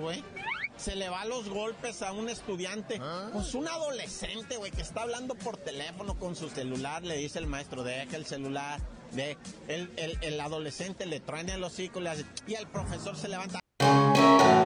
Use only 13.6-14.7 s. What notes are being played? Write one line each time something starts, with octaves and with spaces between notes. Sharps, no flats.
C#3 G#3 C#4
C#4 A#4 E5
F#2 A2 E3